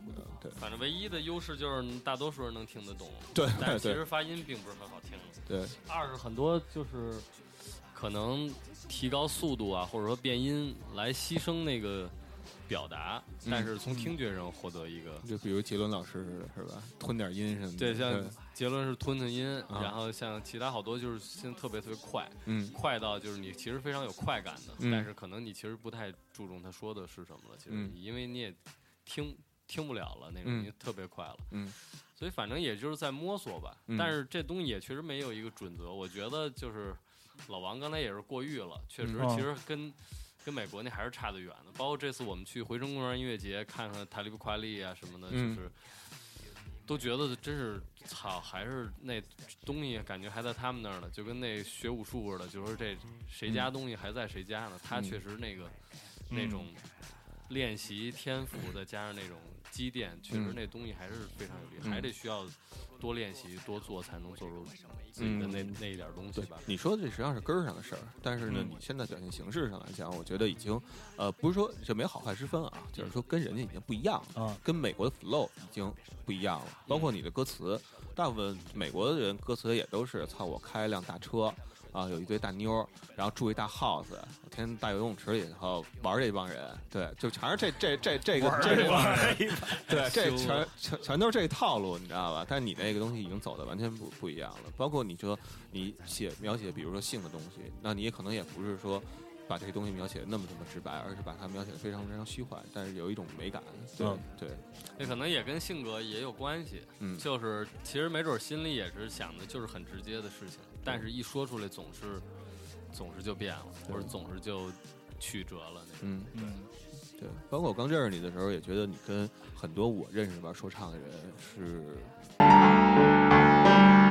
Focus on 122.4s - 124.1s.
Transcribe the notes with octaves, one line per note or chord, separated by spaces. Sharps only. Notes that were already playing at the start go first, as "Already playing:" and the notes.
Already playing: D2 D3 G3 F5 A5
A#5
D2
D3
D2
G3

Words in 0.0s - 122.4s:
嗯，对反正唯一的优势就是大多数人能听得懂，对但是其实发音并不是很好听。对，二是很多就是可能提高速度啊，或者说变音来牺牲那个表达，嗯但是从听觉上获得一个。就比如杰伦老师似的，是吧？吞点音什么的。对，像杰伦是吞吞音，啊然后像其他好多就是现在特别特别快，嗯快到就是你其实非常有快感的，嗯但是可能你其实不太注重他说的是什么了。其实因为你也听听不了了那种，嗯你特别快了。嗯所以反正也就是在摸索吧，嗯但是这东西也确实没有一个准则。我觉得就是老王刚才也是过誉了，确实嗯其实跟、跟美国那还是差得远的。包括这次我们去回声公园音乐节看看塔利布夸利啊什么的，嗯就是。都觉得真是操，还是那东西感觉还在他们那儿呢，就跟那学武术似的，就说这谁家东西还在谁家呢？他嗯确实那个、那种练习天赋，再加上那种积淀，确实嗯。那东西还是非常有力，嗯。还得需要多练习、多做，才能做出自己的那、那一点东西对吧。你说的这实际上是根儿上的事儿，但是呢，嗯。你现在表现形式上来讲，我觉得已经，呃，不是说这没好坏之分啊，就是说跟人家已经不一样了，啊跟美国的 flow 已经 不一样了，包括你的歌词，大部分美国的人歌词也都是操我开一辆大车。啊，有一堆大妞，然后住一大 house，天天大游泳池里头玩这帮人，对，就全是这这这这个这个对，这全全全都是这套路，你知道吧？但是你那个东西已经走的完全不不一样了。包括你说你写描写，比如说性的东西，那你也可能也不是说把这些东西描写的那么这么直白，而是把它描写的非常非常虚幻，但是有一种美感。对、嗯对，那可能也跟性格也有关系。嗯就是其实没准心里也是想的就是很直接的事情，但是一说出来总是总是就变了，或者总是就曲折了那种。嗯。嗯对，包括我刚认识你的时候，也觉得你跟很多我认识玩说唱的人是